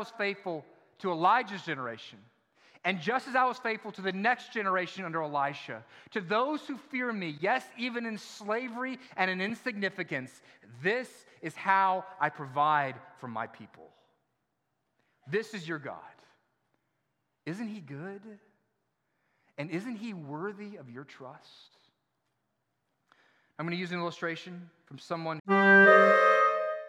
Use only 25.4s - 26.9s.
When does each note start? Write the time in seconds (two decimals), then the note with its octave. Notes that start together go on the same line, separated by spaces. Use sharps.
25.48 G3 G4
25.86 A4 C5 C#5 D#5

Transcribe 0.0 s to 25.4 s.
was faithful to Elijah's generation, and just as I was faithful to the next generation under Elisha, to those who fear me, yes, even in slavery and in insignificance, this is how I provide for my people. This is your God. Isn't he good? And isn't he worthy of your trust? I'm going to use an illustration from someone